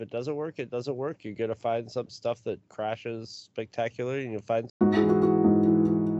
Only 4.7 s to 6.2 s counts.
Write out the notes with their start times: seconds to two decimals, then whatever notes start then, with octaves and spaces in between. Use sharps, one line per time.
4.81 G#2 F#4
4.95 E4 G#4
5.02 E3
5.09 F#4
5.23 E3 F#4
5.44 G#2
5.66 E3
5.86 E3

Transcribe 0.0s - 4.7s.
it doesn't work it doesn't work. You're gonna find some stuff that crashes spectacularly and you'll find